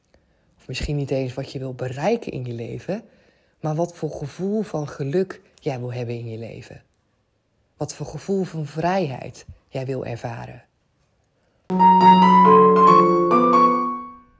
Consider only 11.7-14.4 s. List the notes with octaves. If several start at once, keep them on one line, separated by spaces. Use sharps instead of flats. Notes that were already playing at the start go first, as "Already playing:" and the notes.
Already playing: F#3
A#5
F#3 A#5
B5
D3 C6
C6
F3 C#6
B3 D6
C#6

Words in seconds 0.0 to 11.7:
Of misschien niet eens wat je wil bereiken in je leven, maar wat voor gevoel van geluk jij wil hebben in je leven. Wat voor gevoel van vrijheid jij wil ervaren.